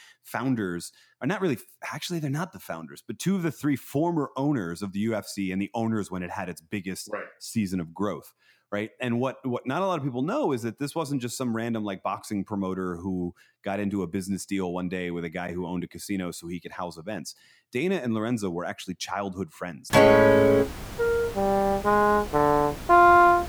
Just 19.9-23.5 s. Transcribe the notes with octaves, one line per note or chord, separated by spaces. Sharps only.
A2 G#3 C#4 B4
A#4
G3
G#3
D3
F4